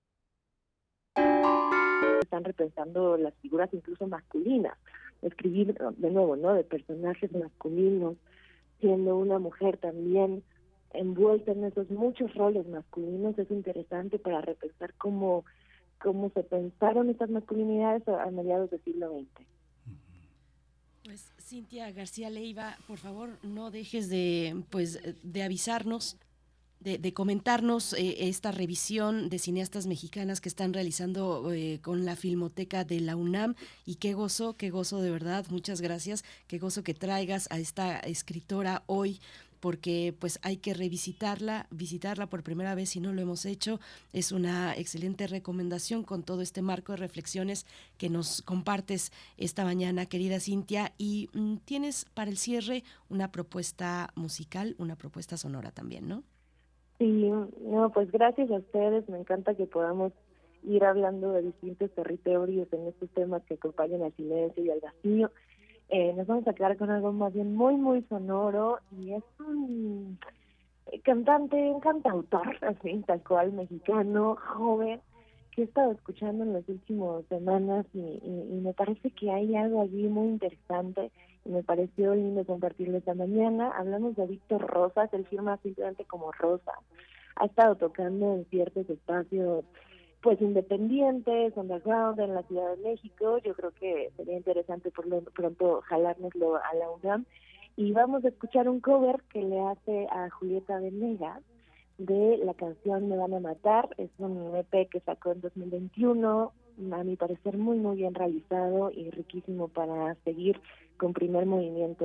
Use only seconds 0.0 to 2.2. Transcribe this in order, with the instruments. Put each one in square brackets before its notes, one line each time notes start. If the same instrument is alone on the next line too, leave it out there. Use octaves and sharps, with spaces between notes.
[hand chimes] D4 F4 F#4 D5 G5 G#5
A5 B5 C6 D6
F#4 C6 F6 A6 C#7
D#4 A4 C#5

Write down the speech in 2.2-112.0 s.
están repensando las figuras incluso masculinas, escribir de nuevo, ¿no? De personajes masculinos, siendo una mujer también envuelta en esos muchos roles masculinos es interesante para repensar cómo, cómo se pensaron estas masculinidades a, mediados del siglo XX. Pues Cintia García Leiva, por favor, no dejes de pues de avisarnos de, comentarnos eh, esta revisión de cineastas mexicanas que están realizando eh, con la Filmoteca de la UNAM. Y qué gozo, qué gozo de verdad, muchas gracias, qué gozo que traigas a esta escritora hoy porque pues hay que revisitarla, visitarla por primera vez si no lo hemos hecho. Es una excelente recomendación con todo este marco de reflexiones que nos compartes esta mañana, querida Cintia. Y mm, tienes para el cierre una propuesta musical, una propuesta sonora también, ¿no? Sí, no, pues gracias a ustedes. Me encanta que podamos ir hablando de distintos territorios en estos temas que acompañan al silencio y al vacío. Eh, nos vamos a quedar con algo más bien muy, muy sonoro y es un cantante, un cantautor, así, tal cual, mexicano, joven, que he estado escuchando en las últimas semanas y, me parece que hay algo allí muy interesante y me pareció lindo compartirlo esta mañana. Hablamos de Víctor Rosas, él firma simplemente como Rosa. Ha estado tocando en ciertos espacios pues independientes, underground en la Ciudad de México. Yo creo que sería interesante por lo pronto jalárnoslo a la UNAM. Y vamos a escuchar un cover que le hace a Julieta Venegas de la canción Me van a matar. Es un EP que sacó en 2021, a mi parecer muy, muy bien realizado y riquísimo para seguir con primer movimiento